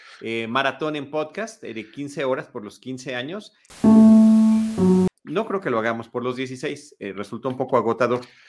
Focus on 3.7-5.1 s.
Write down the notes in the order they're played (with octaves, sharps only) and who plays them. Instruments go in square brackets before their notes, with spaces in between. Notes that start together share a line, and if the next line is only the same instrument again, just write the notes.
[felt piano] A3
F#3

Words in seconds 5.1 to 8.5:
No creo que lo hagamos por los 16, resultó un poco agotador,